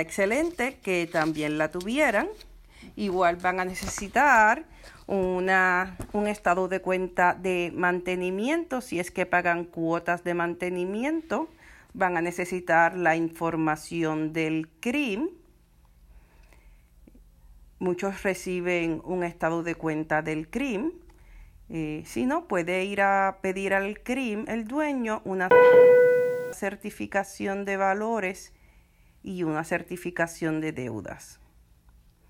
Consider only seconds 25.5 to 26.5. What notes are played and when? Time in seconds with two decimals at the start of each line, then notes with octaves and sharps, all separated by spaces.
25.51 B4
25.73 B4